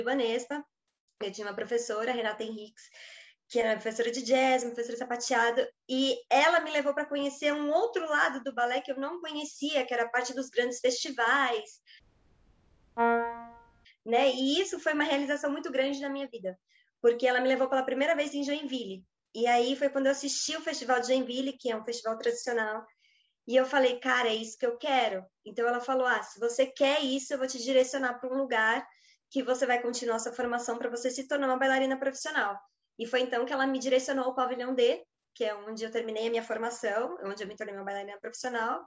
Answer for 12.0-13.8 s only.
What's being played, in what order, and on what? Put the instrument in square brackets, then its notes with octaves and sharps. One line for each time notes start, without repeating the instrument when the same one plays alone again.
[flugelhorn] A#3